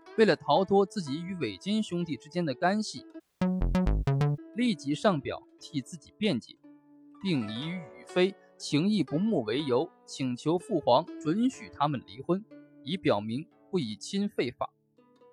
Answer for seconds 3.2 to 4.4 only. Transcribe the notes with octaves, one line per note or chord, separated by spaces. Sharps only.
F#3
F1
F#3
G#1
C#3
D3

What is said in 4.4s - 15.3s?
立即上表替自己辩解，并以与妃情义不睦为由，请求父皇准许他们离婚，以表明不以亲废法。